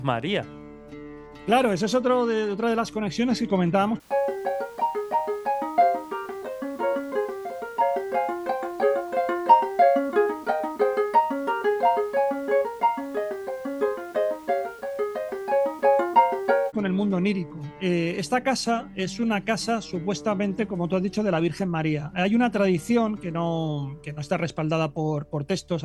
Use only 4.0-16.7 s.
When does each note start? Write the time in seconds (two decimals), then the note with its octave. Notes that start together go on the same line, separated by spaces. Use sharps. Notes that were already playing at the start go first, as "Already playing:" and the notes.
4.11 C#5 G#5
4.28 G4
4.45 C#5 G5
4.60 A#4
4.78 D#5 G5 A#5
4.95 G#4
5.11 D#5 G5 A#5
5.27 G#4
5.45 C#5 G#5
5.62 D#4
5.78 G4 C5 F5
5.94 D#4
6.11 G4 A#4
6.29 G4
6.44 C5 D#5
6.62 C#4
6.79 F4 A#4 C#5
6.96 C#4
7.12 G#4 C5
7.28 G4
7.45 C5 F5
7.62 A#4
7.78 C#5 F5 A#5
7.96 G4
8.12 C5 F5 G#5
8.28 F4
8.46 C5 G5
8.63 F4
8.80 G#4 C#5 G5
8.95 F4
9.12 C5 F5
9.29 F4
9.46 C5 D#5 A#5
9.62 G4
9.79 C#5 F5
9.96 C#4
10.13 F4 G#4
10.29 D#4
10.46 A#4 D#5 G5
10.63 D#4
10.79 G#4 C5 G5
10.97 G#4
11.14 D#5 A#5
11.30 C#4
11.47 G4 A#4
11.64 G#4
11.80 C5 F5 A#5
11.97 G#4
12.13 C#5 G#5
12.31 C#4
12.48 G#4 C#5
12.65 A#4
12.81 F5 A#5
12.97 C#4
13.14 G#4 D#5
13.31 G4
13.47 C5 G5
13.65 C#4
13.81 G#4 C5
13.97 F4
14.14 G#4 C5 D#5
14.31 D#4
14.47 G4 C#5 F5
14.65 A#4
14.82 C#5 G5
14.99 G#4
15.15 C5 D#5
15.32 G4
15.48 C#5 G#5
15.66 D#4
15.82 G#4 C#5 G#5
15.99 F4
16.16 C5 F5 A#5
16.32 G4
16.48 A#4 C#5 G5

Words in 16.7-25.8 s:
con el mundo onírico. Eh, esta casa es una casa supuestamente, como tú has dicho, de la Virgen María. Hay una tradición que no, está respaldada por, textos